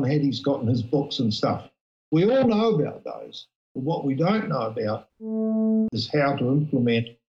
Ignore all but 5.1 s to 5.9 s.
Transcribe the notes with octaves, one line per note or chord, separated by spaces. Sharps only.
A3